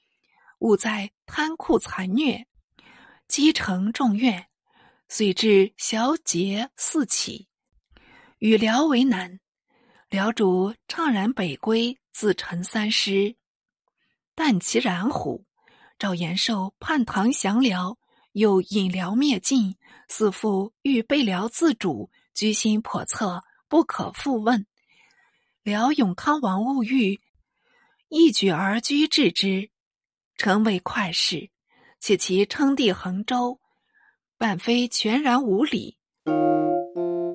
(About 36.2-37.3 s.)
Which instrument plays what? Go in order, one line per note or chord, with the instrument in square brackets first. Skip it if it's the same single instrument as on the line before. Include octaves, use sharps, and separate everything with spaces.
[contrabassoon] D#3 [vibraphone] F4 C#5 F5
[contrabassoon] F3 [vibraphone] E5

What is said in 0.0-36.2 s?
勿在贪酷残虐，积成众怨，遂至小节四起。与辽为难，辽主怅然北归，自陈三师。但其然乎？赵延寿叛唐降辽，又引辽灭晋，似乎欲背辽自主，居心叵测，不可复问。辽永康王兀玉一举而居治之，成为快事。且其称帝横州，半非全然无礼，